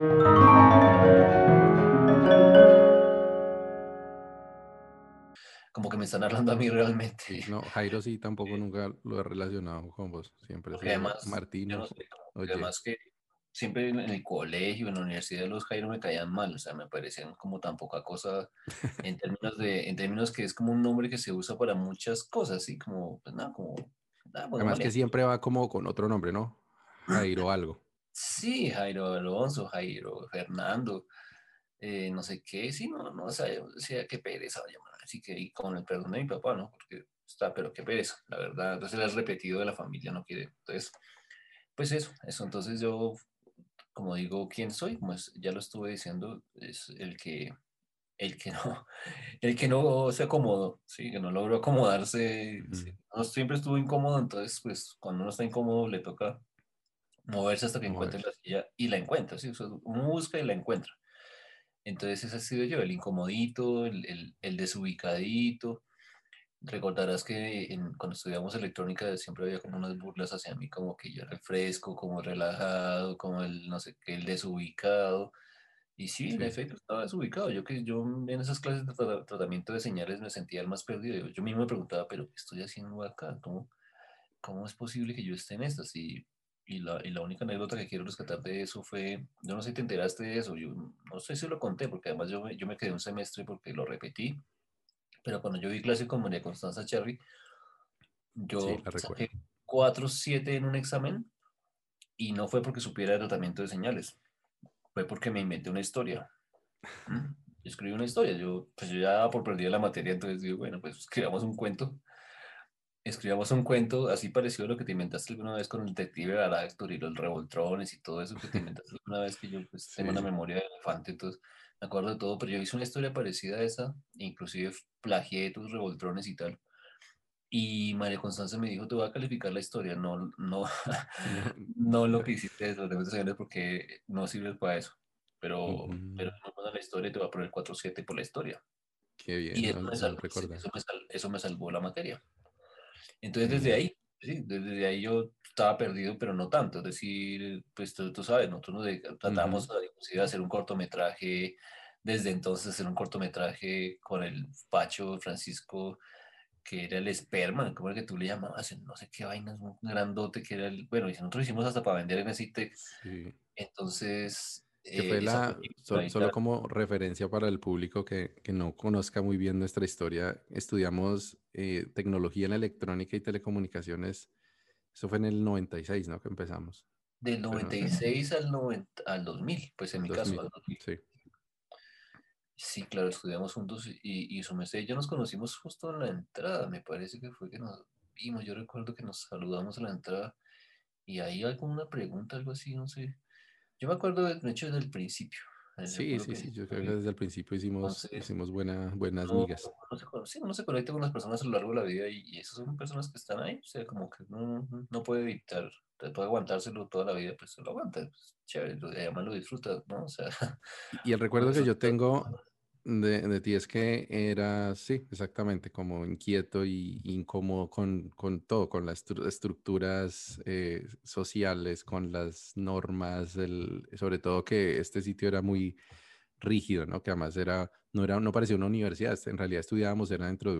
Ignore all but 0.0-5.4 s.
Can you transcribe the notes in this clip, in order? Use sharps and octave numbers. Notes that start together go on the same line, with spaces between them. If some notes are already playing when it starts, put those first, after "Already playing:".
Already playing: D#3 D#4
D#3
E6
G#2 D#6
C4 C#6
A5
G#2 G#5
C#4 E5
F#2 E5
C5
D#3 C#5
F#4 E5
F#4
E3
G#3
G#3
C3
C#4 D#5
F#3 C#5
D#5
F#3
G#3 C#5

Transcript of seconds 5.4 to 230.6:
como que me están hablando a mí realmente. No, Jairo sí tampoco nunca lo he relacionado con vos, siempre. además, Martín. además que siempre en el colegio, en la universidad, los Jairo me caían mal, o sea, me parecían como tan poca cosa en términos de, en términos que es como un nombre que se usa para muchas cosas, ¿sí? Como, pues nada, como... además que siempre va como con otro nombre, ¿no? Jairo algo. Sí, Jairo Alonso, Jairo Fernando, eh, no sé qué, sí, no, no, o sea, qué pereza así que y con el perdón de mi papá, ¿no? Porque está, pero qué pereza, la verdad, entonces el repetido de la familia no quiere, entonces, pues eso, eso, entonces yo, como digo, ¿quién soy? Como ya lo estuve diciendo, es el que, el que no, el que no se acomodó, sí, que no logró acomodarse, no, siempre estuvo incómodo, entonces, pues, cuando uno está incómodo le toca moverse hasta que encuentre la silla y la encuentra, ¿sí? uno busca y la encuentra. Entonces ese ha sido yo, el incomodito, el, el, el desubicadito. Recordarás que cuando estudiamos electrónica siempre había como unas burlas hacia mí, como que yo era fresco, como relajado, como el no sé qué, el desubicado. Y sí, en efecto, estaba desubicado. Yo que yo en esas clases de tratamiento de señales me sentía el más perdido. Yo, mismo me preguntaba, pero ¿qué estoy haciendo acá? ¿Cómo, cómo es posible que yo esté en estas? Y, y, la, y la única anécdota que quiero rescatar de eso fue, yo no sé si te enteraste de eso, yo no sé si lo conté, porque además yo, yo me quedé un semestre porque lo repetí, pero cuando yo vi clase con María Constanza Cherry, yo saqué 4-7 en un examen y no fue porque supiera el tratamiento de señales fue porque me inventé una historia. escribí una historia, yo, pues yo ya por perdida la materia, entonces digo, bueno, pues escribamos un cuento. Escribamos un cuento así parecido a lo que te inventaste alguna vez con el detective Aractor y los revoltrones y todo eso que te inventaste alguna vez que yo pues tengo una memoria de elefante, entonces me acuerdo de todo, pero yo hice una historia parecida a esa, inclusive plagié tus revoltrones y tal. Y María Constanza me dijo, te voy a calificar la historia, no, no, no lo que hiciste de los demás porque no sirves para eso. Pero, pero no la historia te voy a poner 4-7 por la historia. Qué bien. Y eso, me salvó, eso, me salvó la materia. Entonces, desde ahí, sí, desde ahí yo estaba perdido, pero no tanto. Es decir, pues tú, tú sabes, nosotros nos tratamos de hacer un cortometraje, desde entonces hacer un cortometraje con el Pacho Francisco que era el esperma, como el que tú le llamabas, no sé qué vainas, un grandote que era el, bueno, y nosotros hicimos hasta para vender en Citex. Entonces... Que fue eh, la, solo como referencia para el público que, que, no conozca muy bien nuestra historia, estudiamos eh, tecnología en electrónica y telecomunicaciones, eso fue en el 96, ¿no? Que empezamos. Del 96 al, 90, al 2000, pues en mi caso, al 2000. Sí. Sí, claro, estudiamos juntos y, y su merced y yo nos conocimos justo en la entrada, me parece que fue que nos vimos, yo recuerdo que nos saludamos a la entrada y ahí alguna pregunta, algo así, no sé. Yo me acuerdo de hecho desde el principio. Sí, sí, sí, yo creo que desde el principio hicimos, hicimos buena, buenas migas. No, sí, uno se conecta con las personas a lo largo de la vida y, y, esas son personas que están ahí, o sea, como que no, no puede evitar, puede aguantárselo toda la vida, pues se lo aguanta, pues, chévere, además lo disfruta, ¿no? O sea. Y el recuerdo que yo tengo de, de, ti es que era, sí, exactamente, como inquieto y incómodo con, con todo, con las estructuras eh, sociales, con las normas, el, sobre todo que este sitio era muy rígido, ¿no? Que además era, no, era, no parecía una universidad, en realidad estudiábamos, era dentro de